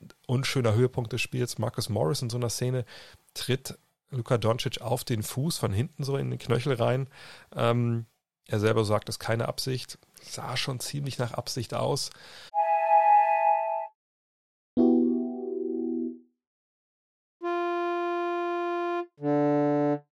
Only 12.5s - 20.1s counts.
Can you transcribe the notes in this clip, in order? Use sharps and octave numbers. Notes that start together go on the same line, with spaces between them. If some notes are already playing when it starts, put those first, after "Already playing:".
E5 G#5 A5
B3 E4 F#4 G4
F4
D3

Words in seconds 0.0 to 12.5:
unschöner Höhepunkt des Spiels, Marcus Morris in so einer Szene tritt Luka Doncic auf den Fuß von hinten so in den Knöchel rein. Ähm, Er selber sagt, es ist keine Absicht. Sah schon ziemlich nach Absicht aus.